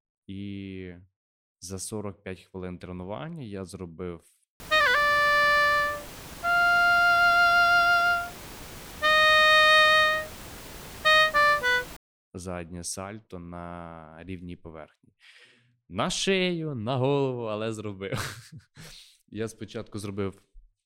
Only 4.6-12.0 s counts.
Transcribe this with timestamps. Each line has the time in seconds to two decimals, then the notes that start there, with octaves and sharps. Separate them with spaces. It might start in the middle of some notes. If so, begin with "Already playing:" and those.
4.71 D#5
4.80 D5
4.86 B4
4.95 D5
6.44 F5
9.04 D#5
11.05 D#5
11.35 D5
11.63 B4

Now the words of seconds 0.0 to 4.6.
і за 45 хвилин тренування я зробив